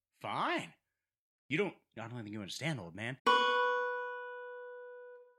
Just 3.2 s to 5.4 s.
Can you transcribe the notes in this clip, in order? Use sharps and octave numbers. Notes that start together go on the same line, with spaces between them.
B4 C#6